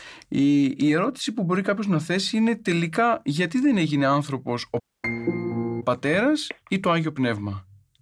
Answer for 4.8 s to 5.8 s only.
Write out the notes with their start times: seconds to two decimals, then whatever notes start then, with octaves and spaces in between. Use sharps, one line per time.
5.04 A#2 C7
5.27 F3
5.51 A#2